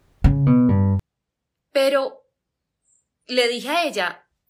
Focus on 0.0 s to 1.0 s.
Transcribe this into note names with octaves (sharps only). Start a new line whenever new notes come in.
C#3
B2
G2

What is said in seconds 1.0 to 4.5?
pero le dije a ella,